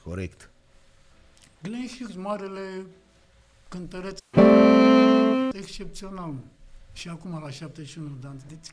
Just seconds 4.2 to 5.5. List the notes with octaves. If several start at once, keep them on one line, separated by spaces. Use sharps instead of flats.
G3 A3 C4 D5